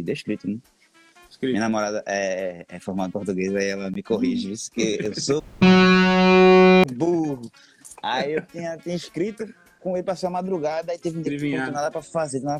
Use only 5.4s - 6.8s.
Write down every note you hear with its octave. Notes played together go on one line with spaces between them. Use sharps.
F#3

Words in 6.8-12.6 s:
burro. Aí eu tinha, tinha escrito com ele passou a madrugada, aí teve um dia que não nada pra fazer, nada